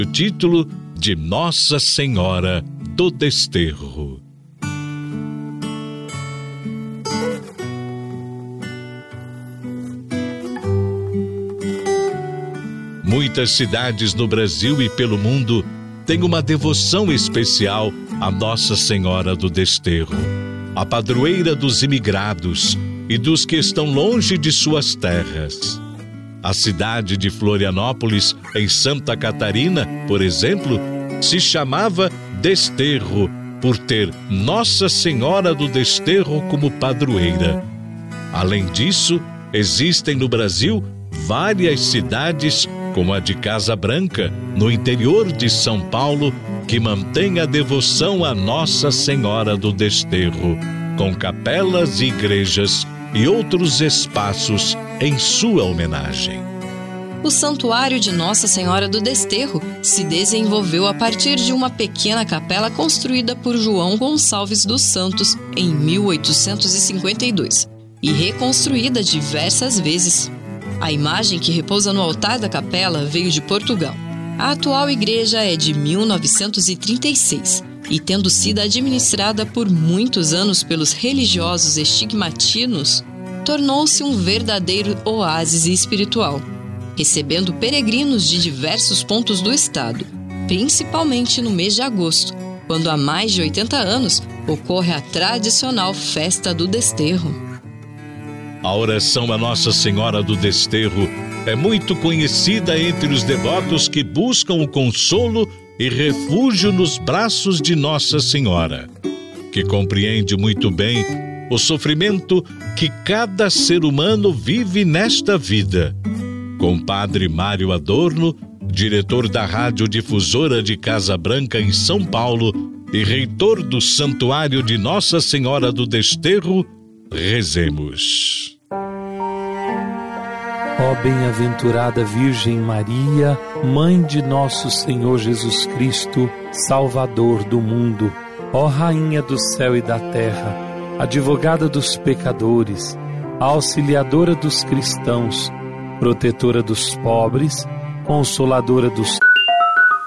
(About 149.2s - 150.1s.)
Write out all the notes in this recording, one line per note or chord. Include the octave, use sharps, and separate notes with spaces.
F#6
F7
F5
E6
F#6
D#6